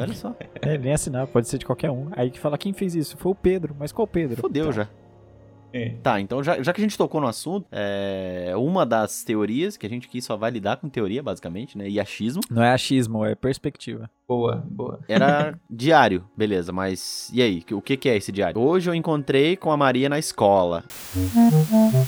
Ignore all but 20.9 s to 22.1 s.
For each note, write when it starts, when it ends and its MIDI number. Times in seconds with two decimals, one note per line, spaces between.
21.14 21.27 42
21.33 21.48 58
21.51 21.62 51
21.69 21.87 57
21.92 22.02 48